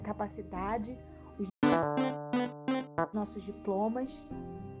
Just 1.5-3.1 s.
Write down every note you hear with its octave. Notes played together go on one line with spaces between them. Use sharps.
D3 B3 D4
E3
D3
C4
B3
C4
E3